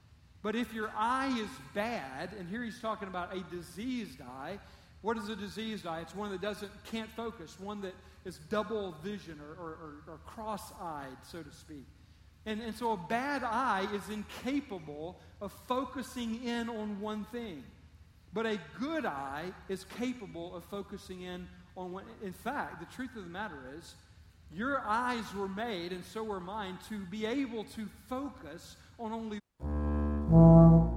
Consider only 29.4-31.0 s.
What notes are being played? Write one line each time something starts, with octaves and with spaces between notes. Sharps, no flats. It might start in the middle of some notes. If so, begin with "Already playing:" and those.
D2
A#1 E3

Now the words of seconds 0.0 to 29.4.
But if your eye is bad, and here he's talking about a diseased eye, what is a diseased eye? It's one that doesn't can't focus, one that is double vision or, or, or, cross-eyed, so to speak. And, and so a bad eye is incapable of focusing in on one thing. But a good eye is capable of focusing in on one. In fact, the truth of the matter is, your eyes were made, and so were mine, to be able to focus on only